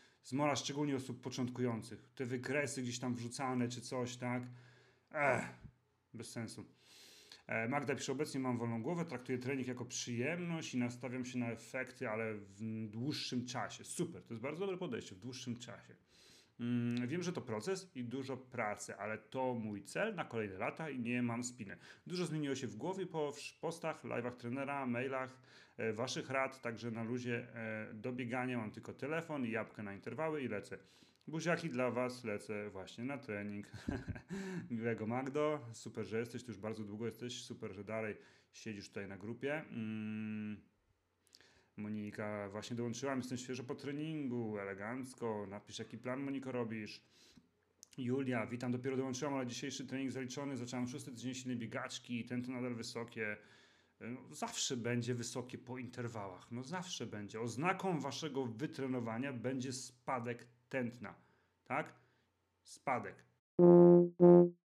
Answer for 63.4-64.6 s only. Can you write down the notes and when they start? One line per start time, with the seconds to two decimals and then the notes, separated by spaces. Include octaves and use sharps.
63.59 F3
64.20 F3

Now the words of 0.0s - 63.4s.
zmora szczególnie osób początkujących. Te wykresy gdzieś tam wrzucane czy coś, tak? Ech, bez sensu. E, Magda pisze, obecnie mam wolną głowę, traktuję trening jako przyjemność i nastawiam się na efekty, ale w dłuższym czasie. Super, to jest bardzo dobre podejście, w dłuższym czasie. Mm, wiem, że to proces i dużo pracy, ale to mój cel na kolejne lata i nie mam spiny. Dużo zmieniło się w głowie po postach, live'ach trenera, mailach, e, waszych rad, także na luzie e, do biegania mam tylko telefon i jabłkę na interwały i lecę. Buziaki dla Was, lecę właśnie na trening. Miłego Magdo, super, że jesteś, tu już bardzo długo jesteś, super, że dalej siedzisz tutaj na grupie. Mm. Monika, właśnie dołączyłam, jestem świeżo po treningu, elegancko, napisz jaki plan Moniko robisz. Julia, witam, dopiero dołączyłam, ale dzisiejszy trening zaliczony, zacząłem szósty tydzień silnej biegaczki, to nadal wysokie. No, zawsze będzie wysokie po interwałach, no zawsze będzie. Oznaką waszego wytrenowania będzie spadek tętna, tak? Spadek.